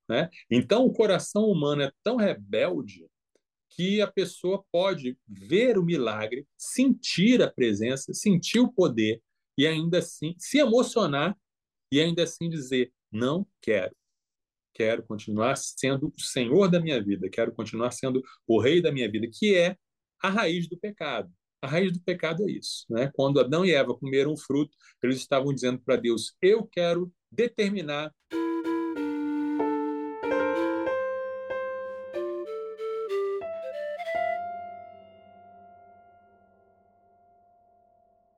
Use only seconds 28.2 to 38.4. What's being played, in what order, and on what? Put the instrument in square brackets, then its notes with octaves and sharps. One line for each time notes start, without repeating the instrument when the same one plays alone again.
[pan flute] E4 [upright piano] A#4
[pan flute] E4 [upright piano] A#4
[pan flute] D4 [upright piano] A#4
[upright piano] A4
[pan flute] D4 [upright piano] A#4
[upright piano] C5
A#4
[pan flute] E4
[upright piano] C5
C5
[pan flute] F4 [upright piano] D5
[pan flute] A4
A4
G4
[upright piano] E5
[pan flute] C5
D5
F5
E5
[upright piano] F5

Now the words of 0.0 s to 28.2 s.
Né? Então, o coração humano é tão rebelde que a pessoa pode ver o milagre, sentir a presença, sentir o poder e ainda assim se emocionar e ainda assim dizer: não quero. Quero continuar sendo o Senhor da minha vida, quero continuar sendo o Rei da minha vida, que é a raiz do pecado. A raiz do pecado é isso. Né? Quando Adão e Eva comeram o fruto, eles estavam dizendo para Deus: Eu quero determinar